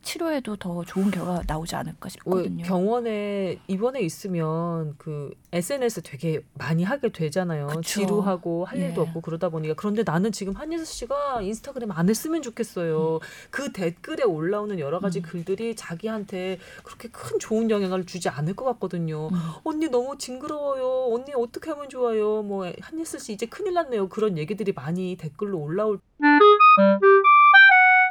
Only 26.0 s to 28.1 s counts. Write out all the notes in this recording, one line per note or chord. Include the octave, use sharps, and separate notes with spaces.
D4
G#4
D#6
G3
G4
D6
G5
F#5